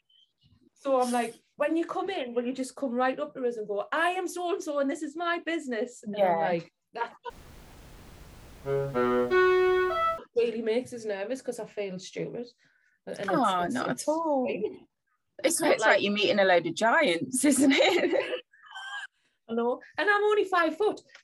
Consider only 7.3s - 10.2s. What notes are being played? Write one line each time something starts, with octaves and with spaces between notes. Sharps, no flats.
C#3
B2
F#4
E5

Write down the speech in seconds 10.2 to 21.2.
really makes us nervous because I feel stupid. And Oh, it's- not it's- at all. It's, it's like, like- you're meeting a load of giants, isn't it? I know, and I'm only five foot.